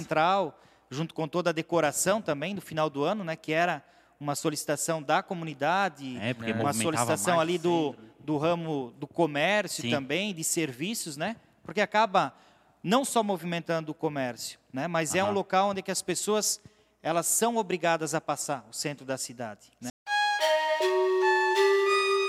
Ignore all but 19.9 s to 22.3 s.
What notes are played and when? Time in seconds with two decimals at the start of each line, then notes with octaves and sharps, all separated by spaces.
20.08 G#5
20.41 D#4 D#5
20.82 F#4
21.22 A5
21.55 G4
21.87 D#6